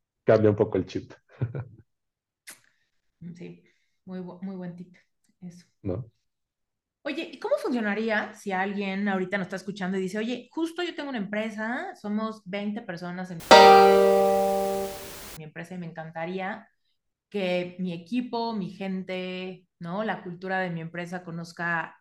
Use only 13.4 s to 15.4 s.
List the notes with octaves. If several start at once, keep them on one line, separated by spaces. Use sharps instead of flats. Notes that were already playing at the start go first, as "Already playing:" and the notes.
G3 G4 A#4 D#5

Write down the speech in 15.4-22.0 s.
mi empresa y me encantaría que mi equipo, mi gente, ¿no? La cultura de mi empresa conozca